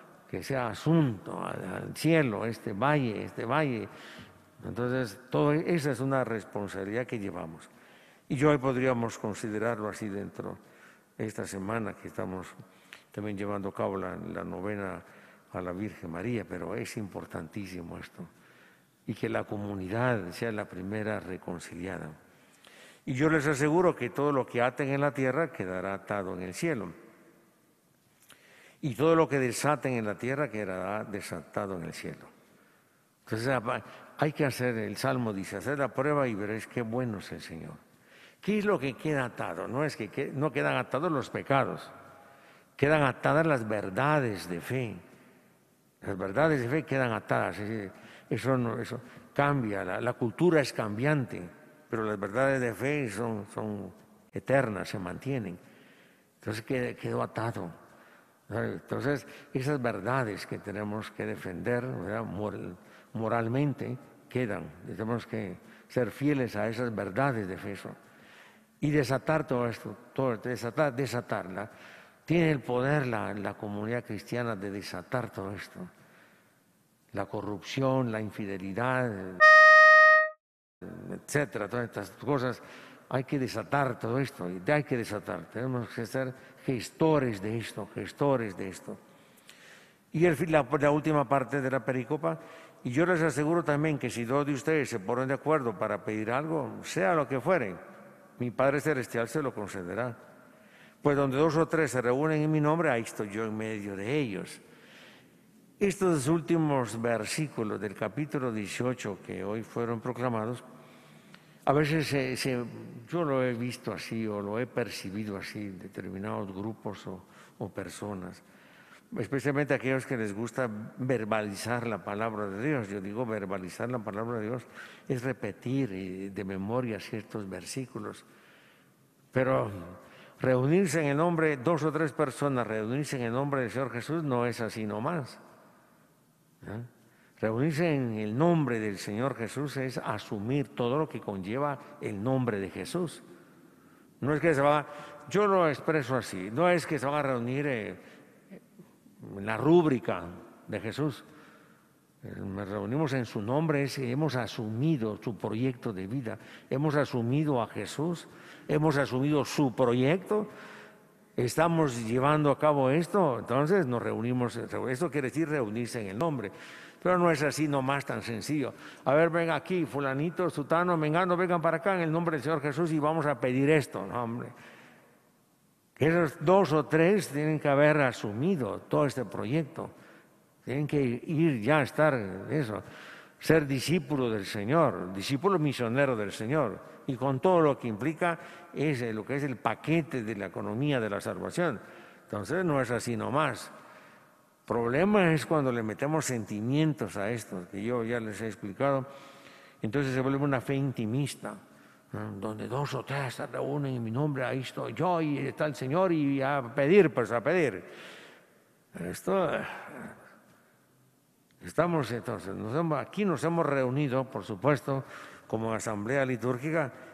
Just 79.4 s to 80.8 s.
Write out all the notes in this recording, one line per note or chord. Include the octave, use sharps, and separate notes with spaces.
D#5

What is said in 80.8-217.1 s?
etcétera, todas estas cosas. Hay que desatar todo esto, hay que desatar. Tenemos que ser gestores de esto, gestores de esto. Y el, la, la, última parte de la pericopa, y yo les aseguro también que si dos de ustedes se ponen de acuerdo para pedir algo, sea lo que fuere, mi Padre Celestial se lo concederá. Pues donde dos o tres se reúnen en mi nombre, ahí estoy yo en medio de ellos. Estos últimos versículos del capítulo 18 que hoy fueron proclamados, a veces yo lo he visto así o lo he percibido así en determinados grupos o, o personas especialmente aquellos que les gusta verbalizar la palabra de Dios. Yo digo verbalizar la palabra de Dios es repetir de memoria ciertos versículos. Pero reunirse en el nombre, dos o tres personas, reunirse en el nombre del Señor Jesús no es así nomás. ¿Eh? Reunirse en el nombre del Señor Jesús es asumir todo lo que conlleva el nombre de Jesús. No es que se va, yo lo expreso así, no es que se van a reunir... Eh, la rúbrica de Jesús. Nos reunimos en su nombre, hemos asumido su proyecto de vida, hemos asumido a Jesús, hemos asumido su proyecto, estamos llevando a cabo esto, entonces nos reunimos, esto quiere decir reunirse en el nombre, pero no es así nomás tan sencillo. A ver, venga aquí, fulanito, sutano, mengano, vengan para acá en el nombre del Señor Jesús y vamos a pedir esto, no. Esos dos o tres tienen que haber asumido todo este proyecto. Tienen que ir ya a estar eso, ser discípulo del Señor, discípulo misionero del Señor, y con todo lo que implica es lo que es el paquete de la economía de la salvación. Entonces no es así nomás. problema es cuando le metemos sentimientos a esto, que yo ya les he explicado. Entonces se vuelve una fe intimista, ¿no? donde dos o tres se reúnen en mi nombre, ahí estoy yo y está el Señor y a pedir, pues a pedir. Esto, eh, estamos entonces, nos hemos- aquí nos hemos reunido, por supuesto, como asamblea litúrgica